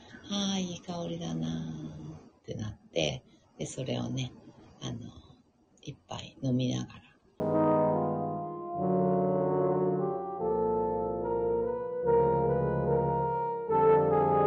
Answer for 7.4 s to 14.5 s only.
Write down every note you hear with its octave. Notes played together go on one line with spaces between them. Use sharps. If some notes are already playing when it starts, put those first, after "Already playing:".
Already playing: G2 D#3 G#3 B3
D#4
F4
F#2 D3 F#3
F4
G4
C2 A#2 F3 A#3 A4
A#4
B4
D2 C#3 F3 G#3 A#4
B4
A#4
F2 D3 G3 A4
G#4